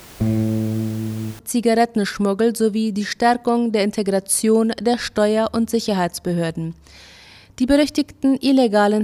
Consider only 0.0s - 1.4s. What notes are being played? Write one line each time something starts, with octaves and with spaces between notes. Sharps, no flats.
A2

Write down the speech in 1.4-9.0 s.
Zigarettenschmuggel sowie die Stärkung der Integration der Steuer- und Sicherheitsbehörden. Die berüchtigten illegalen